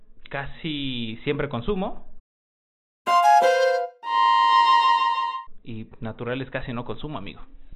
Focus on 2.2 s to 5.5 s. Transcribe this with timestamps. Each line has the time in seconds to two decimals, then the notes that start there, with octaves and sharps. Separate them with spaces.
3.07 F5 C6
3.23 G#5
3.42 B4 C5 F5
4.07 A#5 C6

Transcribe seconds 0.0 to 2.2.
casi siempre consumo